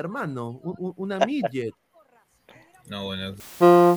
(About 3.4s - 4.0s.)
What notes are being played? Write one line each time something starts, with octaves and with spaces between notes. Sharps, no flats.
F3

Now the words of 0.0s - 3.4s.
hermano. un- un- una midget. No, bueno,